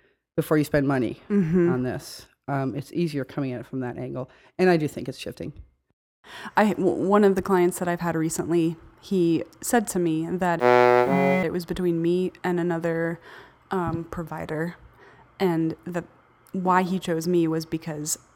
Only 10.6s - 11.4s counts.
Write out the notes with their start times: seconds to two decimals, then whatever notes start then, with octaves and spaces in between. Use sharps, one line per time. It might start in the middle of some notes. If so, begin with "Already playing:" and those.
Already playing: B2
11.07 C#3 F#3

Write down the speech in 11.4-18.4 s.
it was between me and another um, provider, and that why he chose me was because